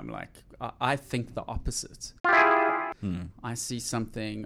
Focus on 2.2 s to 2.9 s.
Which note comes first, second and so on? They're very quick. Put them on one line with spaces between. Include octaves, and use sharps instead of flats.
F4 G4 E4 G#4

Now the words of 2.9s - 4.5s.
hmm. I see something.